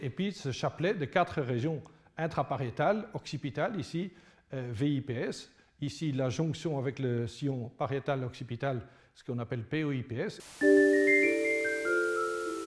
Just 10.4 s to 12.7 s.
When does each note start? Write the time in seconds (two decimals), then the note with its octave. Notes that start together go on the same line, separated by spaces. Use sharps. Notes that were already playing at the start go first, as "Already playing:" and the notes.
10.61 D4 G4 D5 A6
10.77 A6
10.93 A#6
11.07 C7
11.23 E4 A4 D5 D7
11.44 C7
11.65 G6
11.85 F4 A4 C5 F6
12.16 E6
12.46 E4 G4